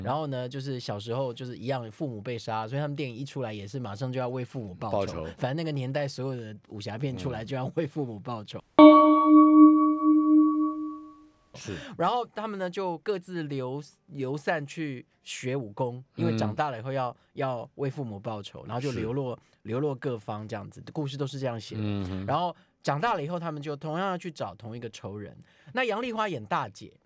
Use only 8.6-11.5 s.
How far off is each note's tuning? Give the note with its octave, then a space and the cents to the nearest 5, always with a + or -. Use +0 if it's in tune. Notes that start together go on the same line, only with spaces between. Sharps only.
D#4 -30 C#6 +30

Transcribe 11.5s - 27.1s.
是。然后他们呢就各自流流散去学武功，因为长大了以后要、要为父母报仇，然后就流落流落各方这样子，故事都是这样写的。嗯，然后长大了以后，他们就同样要去找同一个仇人。那杨丽花演大姐。